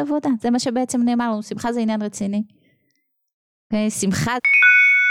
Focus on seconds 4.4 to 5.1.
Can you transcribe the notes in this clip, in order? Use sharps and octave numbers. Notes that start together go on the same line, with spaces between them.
C#7
D#7
F#6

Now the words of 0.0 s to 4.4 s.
עבודה, זה מה שבעצם נאמר לנו, שמחה זה עניין רציני. Okay, שמחה